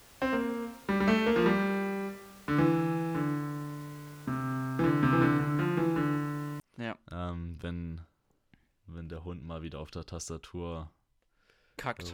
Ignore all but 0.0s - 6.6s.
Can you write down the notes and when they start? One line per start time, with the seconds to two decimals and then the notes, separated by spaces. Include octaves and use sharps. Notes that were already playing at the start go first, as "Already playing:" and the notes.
0.22 C4
0.33 A#3
0.89 G3
1.00 G3
1.08 A3
1.26 A#3
1.36 F3
1.46 G3
2.48 D3
2.58 E3
3.15 D3
4.27 C3
4.79 E3
4.84 D3
5.03 C3
5.13 E3
5.21 D3
5.40 D3
5.59 F3
5.77 E3
5.96 D3